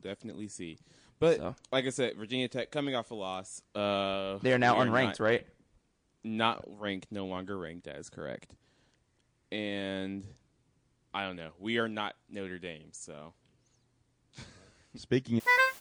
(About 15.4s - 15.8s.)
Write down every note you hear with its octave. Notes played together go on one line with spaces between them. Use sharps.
B4
C5